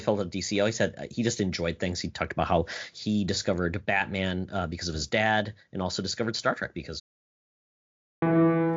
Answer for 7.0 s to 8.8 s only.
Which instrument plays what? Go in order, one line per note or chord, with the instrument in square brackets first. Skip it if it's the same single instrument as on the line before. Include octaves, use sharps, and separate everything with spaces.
[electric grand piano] E3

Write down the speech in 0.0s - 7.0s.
felt at DC, always said uh, he just enjoyed things. He talked about how he discovered Batman uh, because of his dad, and also discovered Star Trek because